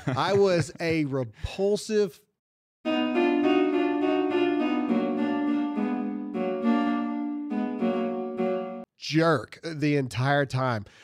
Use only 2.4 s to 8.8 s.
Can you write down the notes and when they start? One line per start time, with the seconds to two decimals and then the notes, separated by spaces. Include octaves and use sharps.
2.85 B3 D#4
3.15 D4 F4
3.43 D#4 F#4
3.72 D4 F4
4.01 D#4 F#4
4.30 D4 F4
4.59 B3 D#4
4.88 F#3 A#3
5.17 A#3 D4
5.47 A#3 D4
5.76 G#3 B3
6.34 F#3 A#3
6.63 A#3 D4
7.50 G#3 B3
7.80 F#3 A#3
8.38 F#3 A#3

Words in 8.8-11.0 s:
jerk the entire time.